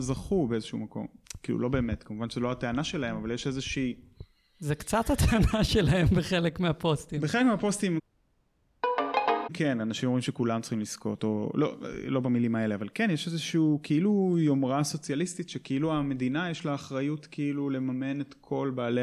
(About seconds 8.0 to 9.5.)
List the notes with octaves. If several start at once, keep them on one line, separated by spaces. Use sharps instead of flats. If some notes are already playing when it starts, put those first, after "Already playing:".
B4
C#3 D5
C5 G#5
A#3 D#4 G#4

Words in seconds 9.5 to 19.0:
כן, אנשים אומרים שכולם צריכים לזכות, או לא, לא במילים האלה, אבל כן, יש איזשהו כאילו יומרה סוציאליסטית שכאילו המדינה יש לה אחריות כאילו לממן את כל בעלי